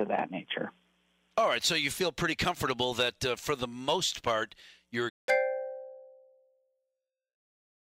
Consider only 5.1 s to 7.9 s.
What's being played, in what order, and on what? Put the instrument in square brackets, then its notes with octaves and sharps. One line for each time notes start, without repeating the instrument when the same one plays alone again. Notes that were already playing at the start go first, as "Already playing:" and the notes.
[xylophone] C5 D5 G5 G6 C7